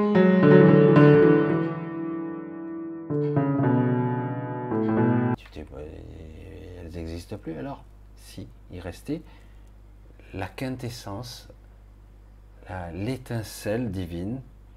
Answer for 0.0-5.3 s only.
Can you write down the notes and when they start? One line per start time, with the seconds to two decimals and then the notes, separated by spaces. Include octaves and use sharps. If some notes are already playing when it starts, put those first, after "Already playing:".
Already playing: G#3
0.15 F#3
0.43 D3
0.51 F#3
0.60 E3
0.68 D3
0.88 E3
0.96 D3
1.15 D3
1.22 E3
1.49 E3
3.10 D3
3.36 C#3
3.59 C#3
3.63 B2
4.71 A2
4.88 A2
4.97 B2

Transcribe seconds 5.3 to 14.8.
tu t'es, elles n'existent plus alors? Si, il restait la quintessence, l'étincelle divine,